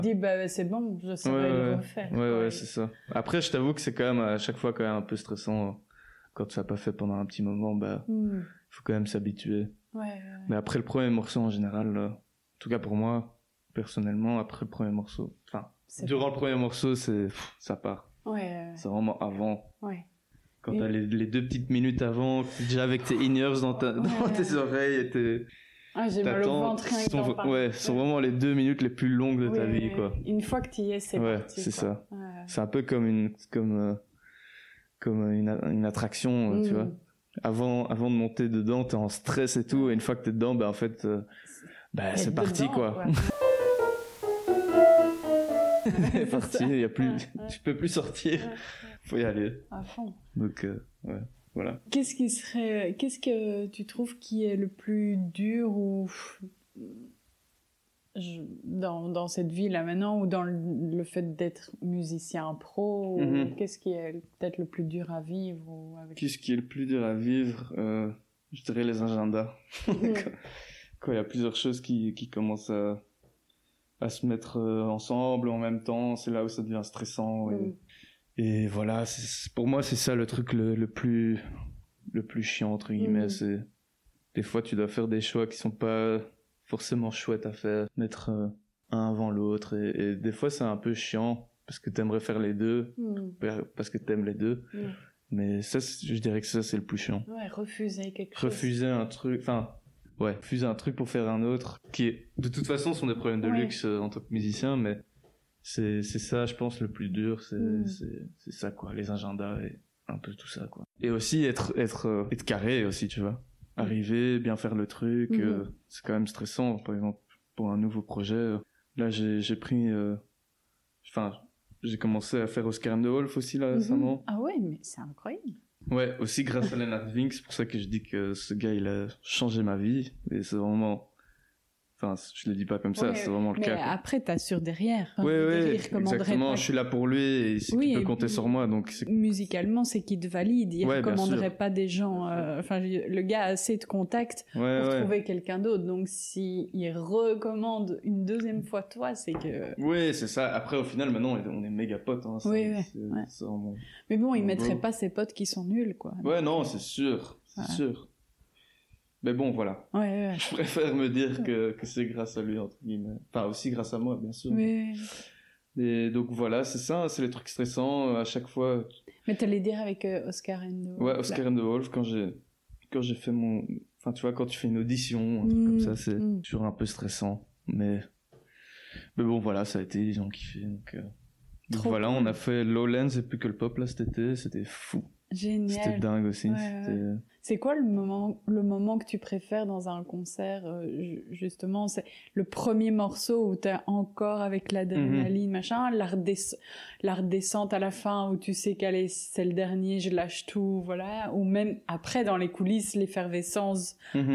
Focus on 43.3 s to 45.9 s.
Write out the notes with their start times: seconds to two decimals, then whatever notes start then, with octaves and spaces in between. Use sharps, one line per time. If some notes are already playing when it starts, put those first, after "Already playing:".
Already playing: D5
43.41 C5
43.59 B4
43.79 A#4
44.23 G#4
44.48 F#4
44.68 E4
44.73 F4 E5
44.98 E4
45.23 D#4
45.48 D4 E5